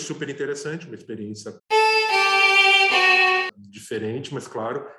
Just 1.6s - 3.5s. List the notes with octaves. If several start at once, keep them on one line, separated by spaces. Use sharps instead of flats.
A4
G4
F#4